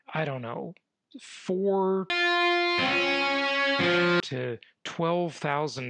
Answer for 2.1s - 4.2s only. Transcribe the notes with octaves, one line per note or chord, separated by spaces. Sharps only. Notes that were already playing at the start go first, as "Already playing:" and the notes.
Already playing: F4
C4
C#4
F3